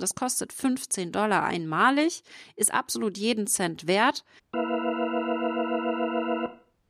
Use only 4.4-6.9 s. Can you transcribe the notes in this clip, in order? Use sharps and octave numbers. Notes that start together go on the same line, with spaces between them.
A#3 E4 B4 E5 F5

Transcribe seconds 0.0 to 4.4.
Das kostet 15 Dollar einmalig, ist absolut jeden Cent wert.